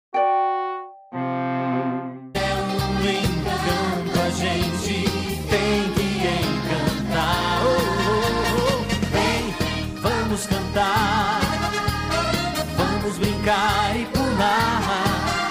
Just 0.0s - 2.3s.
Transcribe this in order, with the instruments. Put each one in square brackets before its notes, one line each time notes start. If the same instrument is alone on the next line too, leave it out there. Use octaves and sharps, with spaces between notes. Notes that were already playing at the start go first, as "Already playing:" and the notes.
[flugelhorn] F#4 [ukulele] D5 G5
[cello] C3 [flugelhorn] F3